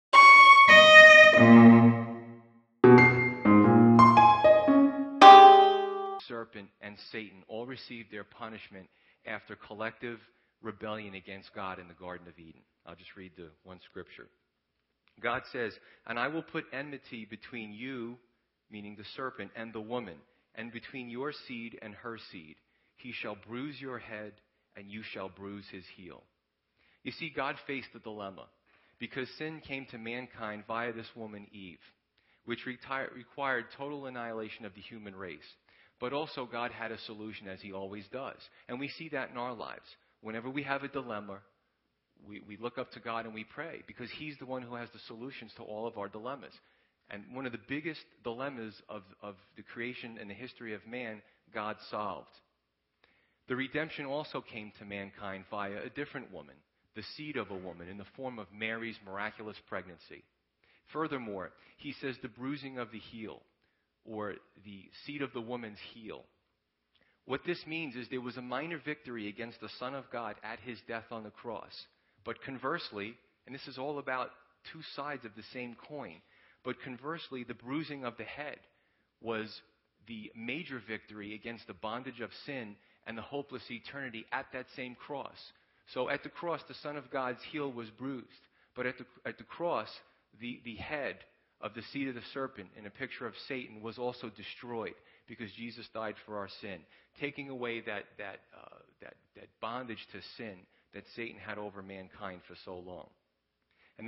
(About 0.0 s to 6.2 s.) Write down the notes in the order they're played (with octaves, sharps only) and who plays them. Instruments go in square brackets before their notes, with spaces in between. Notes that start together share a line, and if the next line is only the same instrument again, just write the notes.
[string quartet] C#6
D#5
A#2
[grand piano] B2
C7
G#2
A#2
C6
G#5
D#5
C#4
[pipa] G#3 G4